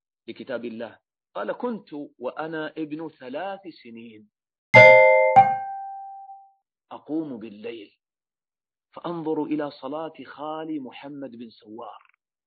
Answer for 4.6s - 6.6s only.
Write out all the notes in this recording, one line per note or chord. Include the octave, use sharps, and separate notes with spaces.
C5 D#5 A5 C7
G5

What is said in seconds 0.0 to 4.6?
لكتاب الله قال كنت وأنا ابن ثلاث سنين